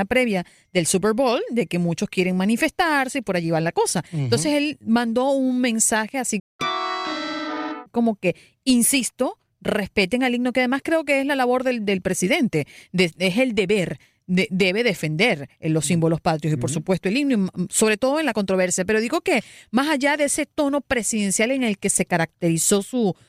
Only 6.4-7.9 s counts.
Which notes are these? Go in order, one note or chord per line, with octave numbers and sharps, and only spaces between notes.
A#3 E4 F#4 E5 D6
D4 D#4
B3 A4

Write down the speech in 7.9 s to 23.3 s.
como que, insisto, respeten al himno, que además creo que es la labor del, del presidente, de- es el deber. De- debe defender eh, los símbolos patrios y por supuesto el himno, y m- sobre todo en la controversia. Pero digo que más allá de ese tono presidencial en el que se caracterizó su,